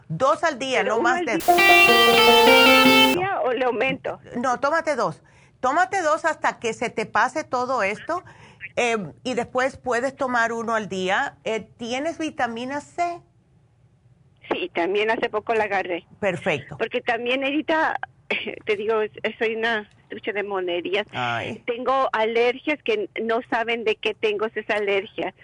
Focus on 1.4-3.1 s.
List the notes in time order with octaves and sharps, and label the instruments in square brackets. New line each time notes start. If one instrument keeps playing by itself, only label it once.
[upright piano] F4
[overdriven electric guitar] G4
[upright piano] F4
[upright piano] A#3 [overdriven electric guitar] G4
[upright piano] A#3
[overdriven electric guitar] G4
A4
[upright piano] A#3
[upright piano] C4 [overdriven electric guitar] A#4
[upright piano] C4 [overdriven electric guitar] A4
[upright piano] C3 [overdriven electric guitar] A4